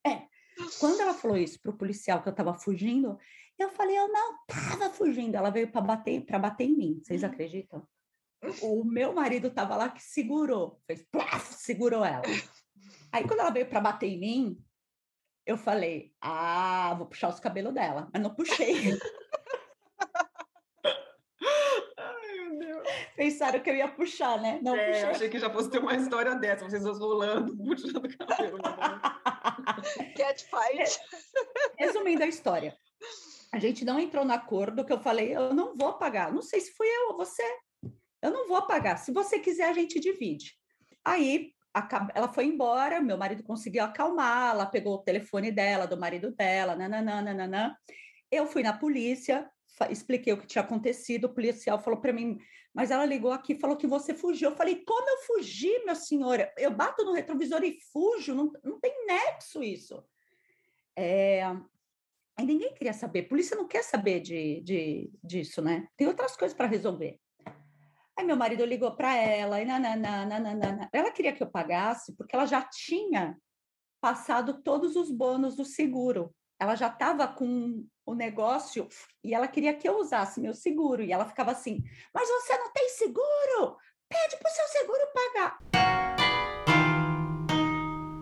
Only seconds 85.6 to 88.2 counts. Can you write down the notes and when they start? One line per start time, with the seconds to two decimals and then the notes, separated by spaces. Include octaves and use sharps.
85.73 A#3 C#4 F#4
86.18 G#4 B4 D5
86.67 D#3 E3 F4 G4 F5
87.49 D#4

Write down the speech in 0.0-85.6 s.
É. Quando ela falou isso para o policial que eu estava fugindo, eu falei, eu não estava fugindo. Ela veio para bater, para bater em mim. Vocês acreditam? O meu marido estava lá que segurou, fez plaf, segurou ela. Aí quando ela veio para bater em mim, eu falei, ah, vou puxar os cabelos dela, mas não puxei. Ai, meu Deus. Pensaram que eu ia puxar, né? Não é, puxei. achei que já fosse ter uma história dessa, vocês dois rolando, puxando o cabelo. Cat fight. Resumindo a história, a gente não entrou no acordo que eu falei, eu não vou pagar. Não sei se fui eu ou você. Eu não vou pagar. Se você quiser, a gente divide. Aí ela foi embora, meu marido conseguiu acalmar, ela pegou o telefone dela, do marido dela, nananã. Eu fui na polícia, expliquei o que tinha acontecido, o policial falou para mim, mas ela ligou aqui e falou que você fugiu. Eu falei, como eu fugi, meu senhor? Eu bato no retrovisor e fujo, não, não tem nexo isso. É, Aí ninguém queria saber, a polícia não quer saber de, de, disso, né? Tem outras coisas para resolver. Aí meu marido ligou para ela, e nananana, ela queria que eu pagasse, porque ela já tinha passado todos os bônus do seguro. Ela já estava com o negócio e ela queria que eu usasse meu seguro. E ela ficava assim: Mas você não tem seguro? Pede para o seu seguro pagar.